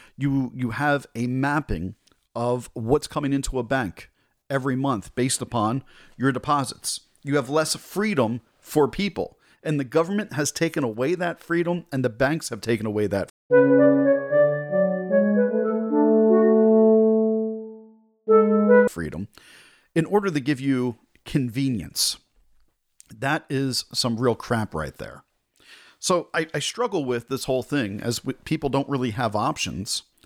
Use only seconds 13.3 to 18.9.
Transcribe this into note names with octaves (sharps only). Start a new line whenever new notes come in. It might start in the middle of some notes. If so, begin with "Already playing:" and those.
C#3 B4
D5
C#5
D3 D5
F#3 D5
G#3 C#5
B4
A3
A4
A3 D4
F#4
G#3 A4
B4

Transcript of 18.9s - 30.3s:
freedom in order to give you convenience. That is some real crap right there. So I, I struggle with this whole thing as people don't really have options.